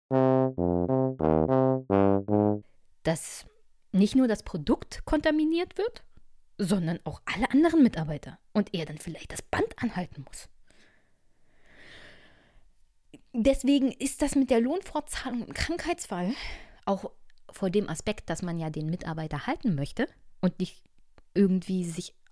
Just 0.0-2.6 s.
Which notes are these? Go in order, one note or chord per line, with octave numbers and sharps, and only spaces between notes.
C3
F2
C3
D#2
C3
G2
G#2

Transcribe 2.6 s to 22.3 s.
dass nicht nur das Produkt kontaminiert wird, sondern auch alle anderen Mitarbeiter und er dann vielleicht das Band anhalten muss. Deswegen ist das mit der Lohnfortzahlung im Krankheitsfall auch vor dem Aspekt, dass man ja den Mitarbeiter halten möchte und nicht irgendwie sich